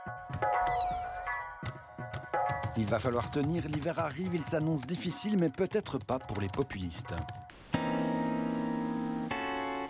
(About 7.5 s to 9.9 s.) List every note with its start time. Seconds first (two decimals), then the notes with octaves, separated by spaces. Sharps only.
7.74 E3 A#3 C4 C#4 D#4
9.31 C#4 F4 F#4 A4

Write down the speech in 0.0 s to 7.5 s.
Il va falloir tenir, l'hiver arrive, il s'annonce difficile, mais peut-être pas pour les populistes.